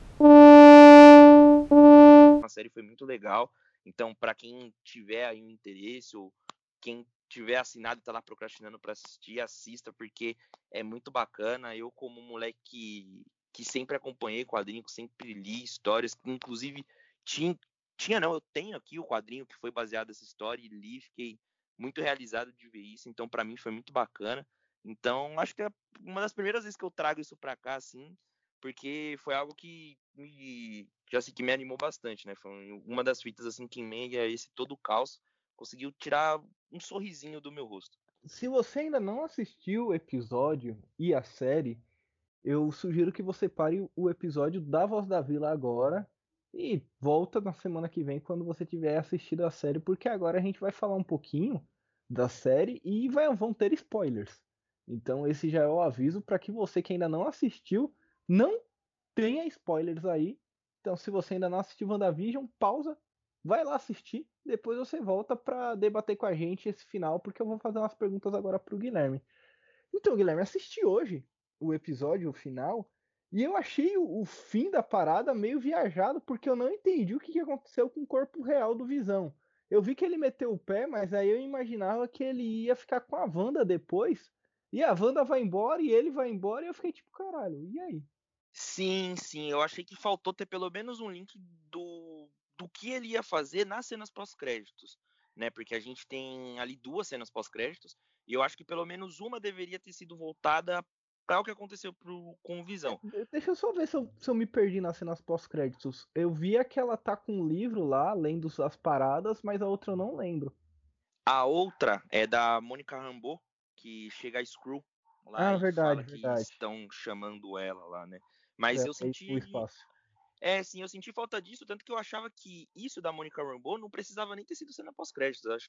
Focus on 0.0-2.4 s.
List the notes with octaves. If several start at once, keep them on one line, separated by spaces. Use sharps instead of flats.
D4
D4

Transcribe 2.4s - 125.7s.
a série foi muito legal. Então, para quem tiver aí um interesse ou quem tiver assinado e tá lá procrastinando para assistir, assista, porque é muito bacana. Eu, como moleque que, que sempre acompanhei quadrinhos, sempre li histórias, inclusive tinha, tinha, não, eu tenho aqui o quadrinho que foi baseado nessa história e li, fiquei muito realizado de ver isso, então para mim foi muito bacana. Então, acho que é uma das primeiras vezes que eu trago isso para cá, assim, porque foi algo que me, já sei que me animou bastante, né? Foi uma das fitas, assim, que em meio a esse todo o caos, conseguiu tirar um sorrisinho do meu rosto. Se você ainda não assistiu o episódio e a série, eu sugiro que você pare o episódio da Voz da Vila agora e volta na semana que vem quando você tiver assistido a série, porque agora a gente vai falar um pouquinho da série e vai, vão ter spoilers. Então esse já é o aviso para que você que ainda não assistiu não tenha spoilers aí. Então se você ainda não assistiu WandaVision, pausa, vai lá assistir depois você volta para debater com a gente esse final, porque eu vou fazer umas perguntas agora pro Guilherme. Então, Guilherme, assisti hoje o episódio o final e eu achei o, o, fim da parada meio viajado, porque eu não entendi o que, que aconteceu com o corpo real do Visão. Eu vi que ele meteu o pé, mas aí eu imaginava que ele ia ficar com a Wanda depois. E a Wanda vai embora e ele vai embora, e eu fiquei tipo, caralho, e aí? Sim, sim, eu achei que faltou ter pelo menos um link do do que ele ia fazer nas cenas pós-créditos, né? Porque a gente tem ali duas cenas pós-créditos e eu acho que pelo menos uma deveria ter sido voltada para o que aconteceu pro, com o Visão. É, deixa eu só ver se eu, se eu me perdi nas cenas pós-créditos. Eu via que ela tá com um livro lá, lendo as paradas, mas a outra eu não lembro. A outra é da Mônica Rambeau, que chega a Screw lá ah, e verdade, verdade. estão chamando ela lá, né? Mas é, eu senti. O espaço. É, sim, eu senti falta disso, tanto que eu achava que isso da Monica Rambeau não precisava nem ter sido cena pós-créditos. Acho